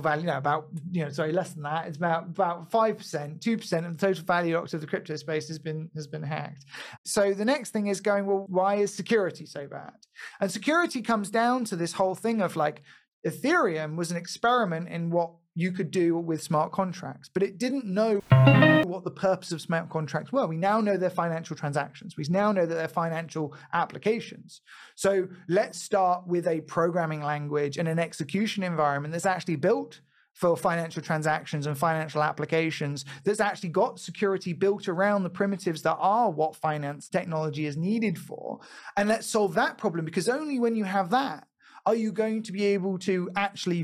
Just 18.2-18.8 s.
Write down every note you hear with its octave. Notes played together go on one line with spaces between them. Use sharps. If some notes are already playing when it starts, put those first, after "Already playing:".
C3
C#4 C#5
E3 G#3 C4
D#4 D#5